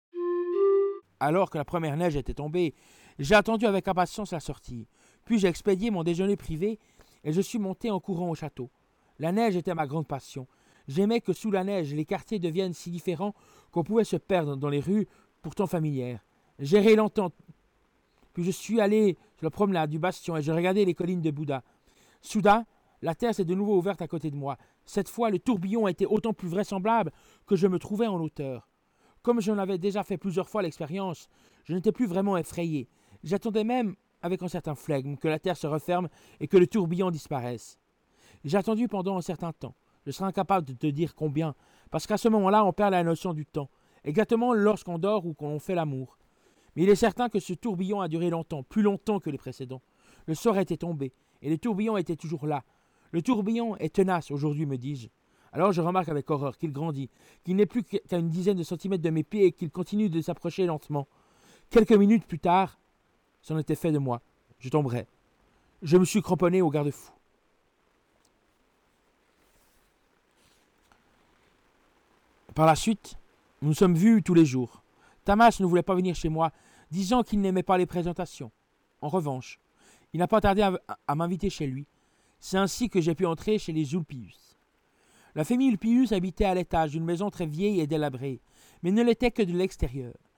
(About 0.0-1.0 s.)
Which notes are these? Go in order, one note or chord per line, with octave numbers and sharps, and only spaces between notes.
F4
G4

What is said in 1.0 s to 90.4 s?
alors que la première neige était tombée, j'ai attendu avec impatience la sortie. Puis j'ai expédié mon déjeuner privé et je suis monté en courant au château. La neige était ma grande passion. J'aimais que sous la neige les quartiers deviennent si différents qu'on pouvait se perdre dans les rues pourtant familières. J'ai longtemps. Puis je suis allé sur la promenade du bastion et je regardais les collines de Bouddha. Soudain, la terre s'est de nouveau ouverte à côté de moi. Cette fois, le tourbillon était autant plus vraisemblable que je me trouvais en hauteur. Comme j'en avais déjà fait plusieurs fois l'expérience, je n'étais plus vraiment effrayé. J'attendais même, avec un certain flegme, que la terre se referme et que le tourbillon disparaisse. J'ai pendant un certain temps. Je serai incapable de te dire combien, parce qu'à ce moment-là, on perd la notion du temps, exactement lorsqu'on dort ou qu'on fait l'amour. Mais il est certain que ce tourbillon a duré longtemps, plus longtemps que les précédents. Le sort était tombé, et le tourbillon était toujours là. Le tourbillon est tenace aujourd'hui, me dis-je. Alors je remarque avec horreur qu'il grandit, qu'il n'est plus qu'à une dizaine de centimètres de mes pieds et qu'il continue de s'approcher lentement. Quelques minutes plus tard, c'en était fait de moi. Je tomberais. Je me suis cramponné au garde-fou. Par la suite, nous nous sommes vus tous les jours. Tamas ne voulait pas venir chez moi, disant qu'il n'aimait pas les présentations. En revanche, il n'a pas tardé à, à m'inviter chez lui. C'est ainsi que j'ai pu entrer chez les Ulpius. La famille Ulpius habitait à l'étage d'une maison très vieille et délabrée, mais ne l'était que de l'extérieur.